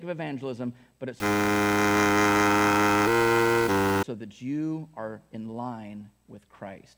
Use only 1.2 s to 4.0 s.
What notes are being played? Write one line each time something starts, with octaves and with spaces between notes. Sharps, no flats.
G#2
A#2
G2